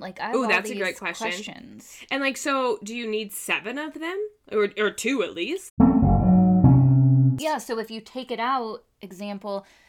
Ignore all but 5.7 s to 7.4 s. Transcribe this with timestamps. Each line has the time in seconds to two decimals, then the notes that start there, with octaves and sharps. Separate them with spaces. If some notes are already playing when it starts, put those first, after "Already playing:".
5.80 A3 C4 C#4
6.02 F#1
6.18 G#2 F#3
6.64 C3 C#4